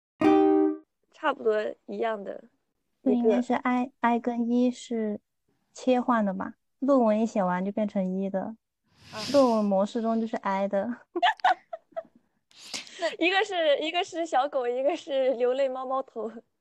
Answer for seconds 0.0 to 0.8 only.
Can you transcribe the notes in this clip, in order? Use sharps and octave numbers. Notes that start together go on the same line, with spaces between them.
D#4 G4